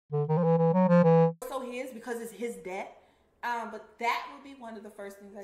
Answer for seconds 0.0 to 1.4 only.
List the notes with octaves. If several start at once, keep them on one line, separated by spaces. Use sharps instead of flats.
D3
D#3
F3
E3
E3
F#3
F3
E3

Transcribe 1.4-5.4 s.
so his because it's his debt. Um, but that would be one of the first things I